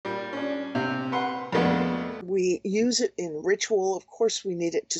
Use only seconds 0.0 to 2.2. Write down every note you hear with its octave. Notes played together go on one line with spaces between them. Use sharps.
A#2 G3
C#4 D4
C3
B4 F#5 C6
F2 A#2 G#3 A3 B3 D4